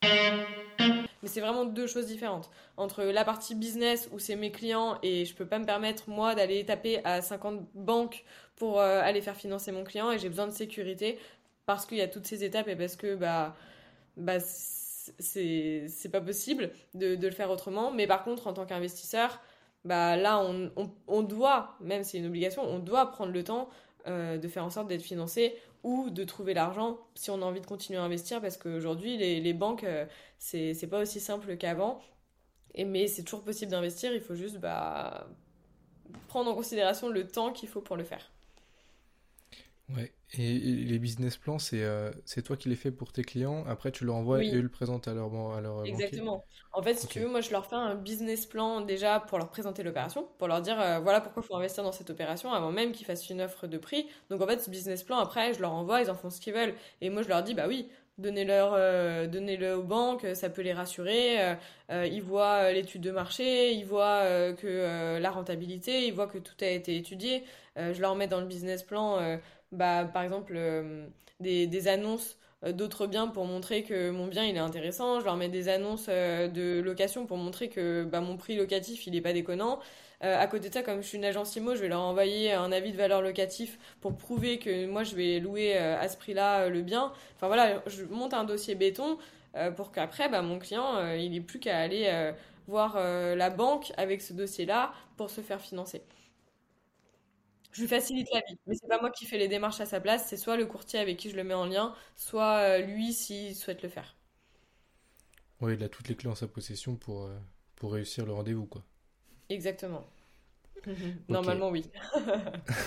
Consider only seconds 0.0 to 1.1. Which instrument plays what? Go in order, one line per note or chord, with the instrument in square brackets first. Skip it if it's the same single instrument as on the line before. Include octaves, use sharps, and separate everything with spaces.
[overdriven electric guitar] G#3
A#3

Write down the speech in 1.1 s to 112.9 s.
Mais c'est vraiment deux choses différentes. Entre la partie business où c'est mes clients et je peux pas me permettre, moi, d'aller taper à 50 banques pour euh, aller faire financer mon client et j'ai besoin de sécurité parce qu'il y a toutes ces étapes et parce que, bah, bah, c'est pas possible de, de le faire autrement. Mais par contre, en tant qu'investisseur, bah là, on, on, doit, même si c'est une obligation, on doit prendre le temps euh, de faire en sorte d'être financé ou de trouver l'argent si on a envie de continuer à investir parce qu'aujourd'hui, les, les banques, euh, c'est pas aussi simple qu'avant. Mais c'est toujours possible d'investir, il faut juste bah, prendre en considération le temps qu'il faut pour le faire. Ouais. Et les business plans, c'est euh, c'est toi qui les fais pour tes clients. Après, tu leur envoies et eux le présentent à leur, à leur Exactement. En fait, si tu veux, moi, je leur fais un business plan déjà pour leur présenter l'opération, pour leur dire euh, voilà pourquoi il faut investir dans cette opération avant même qu'ils fassent une offre de prix. Donc, en fait, ce business plan, après, je leur envoie, ils en font ce qu'ils veulent. Et moi, je leur dis bah oui, donnez-leur, euh, donnez-le aux banques, ça peut les rassurer. Euh, euh ils voient l'étude de marché, ils voient que la rentabilité, ils voient que tout a été étudié. je leur mets dans le business plan bah, par exemple, des, annonces d'autres biens pour montrer que mon bien il est intéressant. Je leur mets des annonces euh, de location pour montrer que bah, mon prix locatif il est pas déconnant. à côté de ça, comme je suis une agence IMO, je vais leur envoyer un avis de valeur locatif pour prouver que moi je vais louer à ce prix-là le bien. Enfin voilà, je monte un dossier béton pour qu'après bah, mon client il ait plus qu'à aller voir la banque avec ce dossier-là pour se faire financer je lui facilite la vie. Mais c'est pas moi qui fais les démarches à sa place, c'est soit le courtier avec qui je le mets en lien, soit euh, lui s'il souhaite le faire. Oui, il a toutes les clés en sa possession pour, euh, pour réussir le rendez-vous, quoi. Exactement. Normalement, oui.